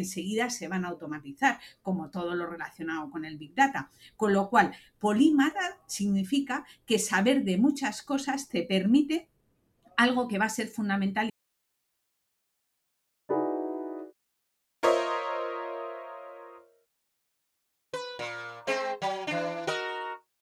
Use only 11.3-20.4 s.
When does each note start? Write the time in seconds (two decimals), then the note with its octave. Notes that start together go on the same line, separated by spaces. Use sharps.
13.29 D#4 E4 F#4 G#4 B4 D5
14.83 F4 A#4 C5 C#5 D#5 E5
17.93 B4
18.19 A#2
18.67 G#3 C4 C5
19.02 F#3
19.27 E3 D4
19.67 F#4 A#4 D#5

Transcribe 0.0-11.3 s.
enseguida se van a automatizar, como todo lo relacionado con el Big Data. Con lo cual, polímata significa que saber de muchas cosas te permite algo que va a ser fundamental